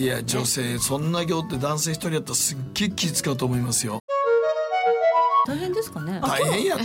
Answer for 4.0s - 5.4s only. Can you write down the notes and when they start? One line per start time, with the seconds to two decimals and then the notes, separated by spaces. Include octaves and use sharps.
4.09 C#5
4.25 A#4
4.42 D#5
4.55 D#5
4.71 F#5
4.85 A#4
5.00 E5
5.13 B5
5.30 C#6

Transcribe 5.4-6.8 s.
大変ですかね。大変やって。